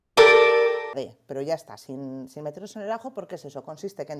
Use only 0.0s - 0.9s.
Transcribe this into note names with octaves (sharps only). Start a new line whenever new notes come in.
G4 A4 A#4 D5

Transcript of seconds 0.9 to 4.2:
de, pero ya está, sin, meteros en el ajo, porque es eso, consiste que en